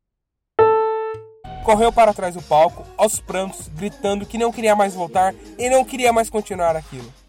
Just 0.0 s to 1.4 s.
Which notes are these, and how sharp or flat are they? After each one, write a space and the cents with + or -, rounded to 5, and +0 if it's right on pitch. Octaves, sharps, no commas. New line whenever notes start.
A4 +5